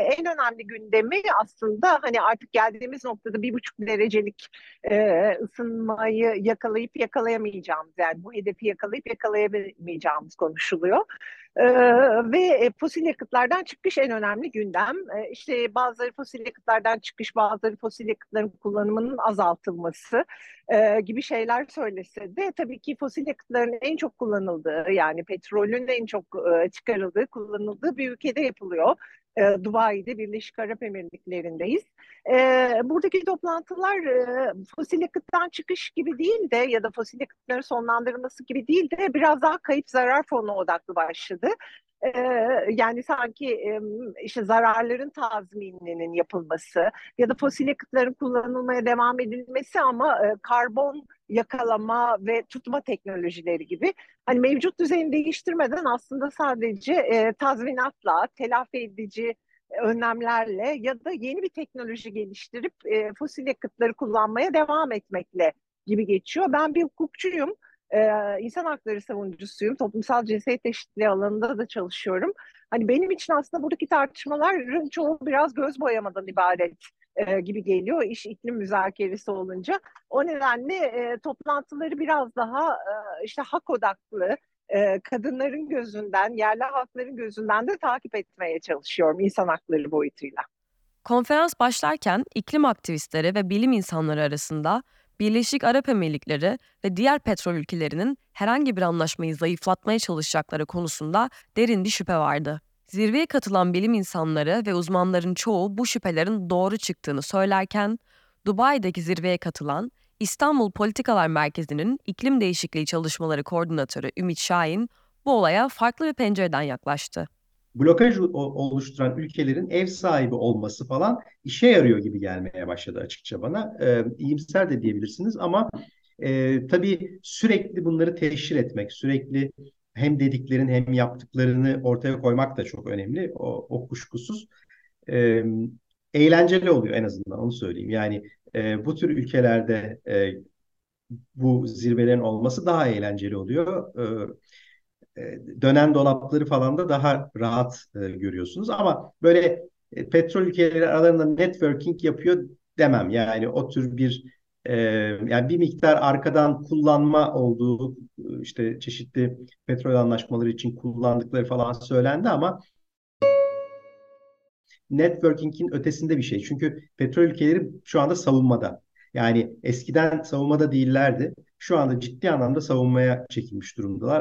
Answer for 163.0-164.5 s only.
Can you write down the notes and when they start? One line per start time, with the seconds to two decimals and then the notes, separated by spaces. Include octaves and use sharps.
163.22 C#5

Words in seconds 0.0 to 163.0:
en önemli gündemi aslında hani artık geldiğimiz noktada bir buçuk derecelik e, ısınmayı yakalayıp yakalayamayacağımız yani bu hedefi yakalayıp yakalayamayacağımız konuşuluyor. Ee, ve fosil yakıtlardan çıkış en önemli gündem. Ee, işte bazıları fosil yakıtlardan çıkış, bazıları fosil yakıtların kullanımının azaltılması e, gibi şeyler söylese de tabii ki fosil yakıtların en çok kullanıldığı yani petrolün en çok e, çıkarıldığı, kullanıldığı bir ülkede yapılıyor e, Dubai'de Birleşik Arap Emirlikleri'ndeyiz. E, buradaki toplantılar e, fosil yakıttan çıkış gibi değil de ya da fosil yakıtların sonlandırılması gibi değil de biraz daha kayıp zarar fonu odaklı başladı. Ee, yani sanki işte zararların tazmininin yapılması ya da fosil yakıtların kullanılmaya devam edilmesi ama e, karbon yakalama ve tutma teknolojileri gibi hani mevcut düzeni değiştirmeden aslında sadece e, tazminatla telafi edici önlemlerle ya da yeni bir teknoloji geliştirip e, fosil yakıtları kullanmaya devam etmekle gibi geçiyor. Ben bir hukukçuyum e, insan hakları savunucusuyum. Toplumsal cinsiyet eşitliği alanında da çalışıyorum. Hani benim için aslında buradaki tartışmaların çoğu biraz göz boyamadan ibaret e, gibi geliyor iş iklim müzakeresi olunca. O nedenle e, toplantıları biraz daha e, işte hak odaklı, e, kadınların gözünden, yerli halkların gözünden de takip etmeye çalışıyorum insan hakları boyutuyla. Konferans başlarken iklim aktivistleri ve bilim insanları arasında Birleşik Arap Emirlikleri ve diğer petrol ülkelerinin herhangi bir anlaşmayı zayıflatmaya çalışacakları konusunda derin bir şüphe vardı. Zirveye katılan bilim insanları ve uzmanların çoğu bu şüphelerin doğru çıktığını söylerken, Dubai'deki zirveye katılan İstanbul Politikalar Merkezi'nin iklim değişikliği çalışmaları koordinatörü Ümit Şahin bu olaya farklı bir pencereden yaklaştı blokaj oluşturan ülkelerin ev sahibi olması falan işe yarıyor gibi gelmeye başladı açıkça bana. E, iyimser de diyebilirsiniz ama e, tabii sürekli bunları teşhir etmek, sürekli hem dediklerin hem yaptıklarını ortaya koymak da çok önemli. O, o kuşkusuz. E, eğlenceli oluyor en azından onu söyleyeyim. Yani e, bu tür ülkelerde e, bu zirvelerin olması daha eğlenceli oluyor. E, e, dönen dolapları falan da daha rahat e, görüyorsunuz. Ama böyle e, petrol ülkeleri aralarında networking yapıyor demem. Yani o tür bir e, yani bir miktar arkadan kullanma olduğu işte çeşitli petrol anlaşmaları için kullandıkları falan söylendi ama